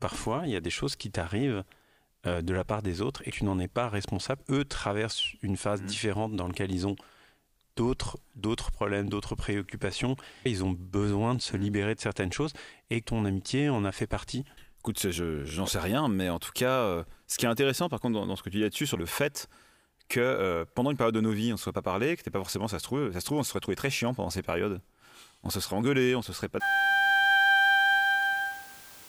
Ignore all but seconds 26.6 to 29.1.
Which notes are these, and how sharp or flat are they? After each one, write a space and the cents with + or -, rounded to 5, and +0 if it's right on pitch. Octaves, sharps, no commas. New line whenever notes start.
G5 +10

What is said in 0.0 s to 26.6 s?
Parfois, il y a des choses qui t'arrivent euh, de la part des autres et tu n'en es pas responsable. Eux traversent une phase Mhm. différente dans laquelle ils ont d'autres d'autres problèmes, d'autres préoccupations. Ils ont besoin de se libérer de certaines choses et que ton amitié en a fait partie. Écoute, je j'en sais rien, mais en tout cas, euh, ce qui est intéressant par contre dans, dans ce que tu dis là-dessus, sur le fait que euh, pendant une période de nos vies, on ne se soit pas parlé, que c'était pas forcément, ça se trouve, ça se trouve, on se serait trouvé très chiant pendant ces périodes. On se serait engueulé, on se serait pas.